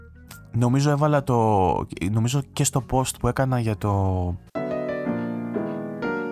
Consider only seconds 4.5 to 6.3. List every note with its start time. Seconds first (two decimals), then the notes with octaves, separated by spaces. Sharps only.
4.55 D3 F#3 B3 E5
4.71 D#5
4.89 D5
5.05 A#2 F3 A#3 D4
5.54 D#3 G#3 B3 E4
6.02 F#3 A#3 D4 A#4